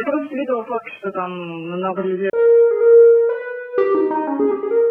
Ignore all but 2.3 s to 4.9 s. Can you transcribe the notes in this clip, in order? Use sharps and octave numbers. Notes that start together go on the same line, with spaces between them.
A#4
G#4
A#4
B4
G4
D#4
D#4
C#4
G#4
G4
G#4
A#4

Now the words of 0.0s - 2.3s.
просто видела фото, что там много людей